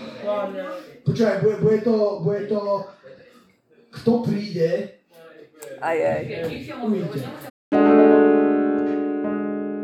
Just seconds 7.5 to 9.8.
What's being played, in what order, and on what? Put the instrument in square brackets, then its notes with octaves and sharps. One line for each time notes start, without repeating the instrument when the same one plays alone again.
[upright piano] G#3 [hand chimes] D4 F#4 A4 D5 F#5
[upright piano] A3
G#3
G#3
G#3